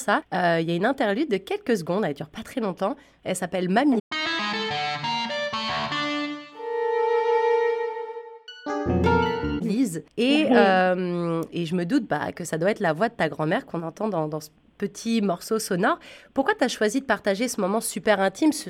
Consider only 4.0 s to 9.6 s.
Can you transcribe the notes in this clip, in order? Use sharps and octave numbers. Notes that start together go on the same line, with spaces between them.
D#4
E4
G#3
A4
D3
A#3
D5
A3
D2
D4
A4 A#4
F#6
D4 G4 G#4
F2 B2 F#3
A4 A#4
B5 F#6
D2 F6